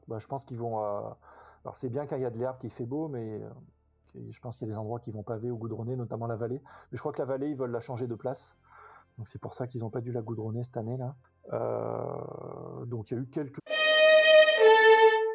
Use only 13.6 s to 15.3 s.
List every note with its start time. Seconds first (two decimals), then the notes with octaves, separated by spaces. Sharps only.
13.72 D#5
14.63 A4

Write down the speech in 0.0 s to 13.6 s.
Bah, je pense qu'ils vont. Alors c'est bien quand il y a de l'herbe qui fait beau, mais je pense qu'il y a des endroits qui vont paver ou goudronner, notamment la vallée. Mais je crois que la vallée, ils veulent la changer de place. Donc c'est pour ça qu'ils n'ont pas dû la goudronner cette année là. Euh, donc il y a eu quelques.